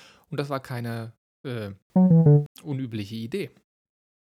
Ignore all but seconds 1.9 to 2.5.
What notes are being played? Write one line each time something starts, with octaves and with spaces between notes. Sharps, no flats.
F#3
E3
D3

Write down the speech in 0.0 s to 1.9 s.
und das war keine äh,